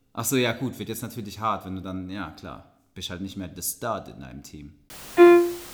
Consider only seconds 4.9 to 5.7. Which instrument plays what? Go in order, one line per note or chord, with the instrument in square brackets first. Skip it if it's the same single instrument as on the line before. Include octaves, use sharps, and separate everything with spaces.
[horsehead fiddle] F4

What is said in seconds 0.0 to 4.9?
Ach so, ja gut, wird jetzt natürlich hart, wenn du dann, ja klar, bist halt nicht mehr the Stud in deinem Team.